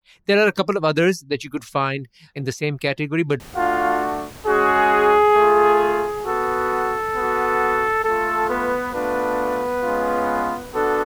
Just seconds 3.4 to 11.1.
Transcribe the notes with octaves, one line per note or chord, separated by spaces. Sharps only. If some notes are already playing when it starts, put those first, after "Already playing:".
A3 D4 F4 F#4 F5
G#3 C#4 F#4 G#4
A3 F4
B3 F#4 A4
B3 F#4
A3 F4 A4
B3 B4
A3 B3 D4 F4 B4
G#3 C#4 F4
B3 D4 F#4 A4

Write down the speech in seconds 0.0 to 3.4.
There are a couple of others that you could find in the same category, but